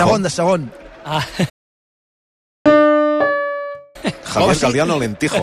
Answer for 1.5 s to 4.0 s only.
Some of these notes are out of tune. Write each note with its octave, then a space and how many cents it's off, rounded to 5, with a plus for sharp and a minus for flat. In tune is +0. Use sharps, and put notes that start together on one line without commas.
D4 +35
D5 -45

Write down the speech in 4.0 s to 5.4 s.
Javier Oh, sí. Galiano Lentijo.